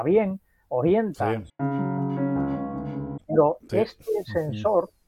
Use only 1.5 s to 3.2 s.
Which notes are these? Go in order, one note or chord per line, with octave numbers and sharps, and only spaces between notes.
C#3
F#3
C#3
C#4
C#2
C#2
D2
C#3